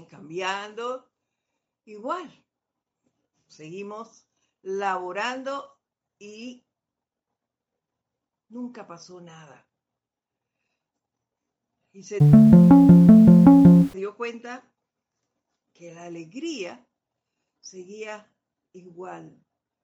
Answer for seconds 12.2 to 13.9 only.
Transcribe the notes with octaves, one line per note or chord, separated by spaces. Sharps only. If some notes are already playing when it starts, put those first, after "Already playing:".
Already playing: D3
A3
F3
C#4
F3
A3
F3
C#4
F3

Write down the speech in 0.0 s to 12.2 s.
cambiando igual. Seguimos laborando y nunca pasó nada. Y se